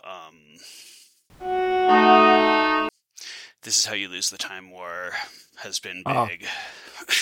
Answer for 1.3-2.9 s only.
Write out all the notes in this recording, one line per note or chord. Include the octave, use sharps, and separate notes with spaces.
F#4
A3 D#4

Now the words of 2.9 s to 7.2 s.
this is how you lose the time war has been oh. big. Oh,